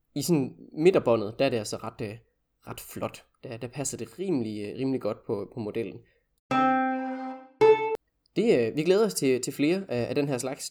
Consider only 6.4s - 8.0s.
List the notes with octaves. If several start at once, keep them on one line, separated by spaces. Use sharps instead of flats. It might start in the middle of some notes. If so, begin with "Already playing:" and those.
C4
A4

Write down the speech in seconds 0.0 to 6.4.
i sådan midterbåndet, der er det altså ret, øh, ret flot. Der, der passer det rimelig, øh, rimelig godt på, på modellen.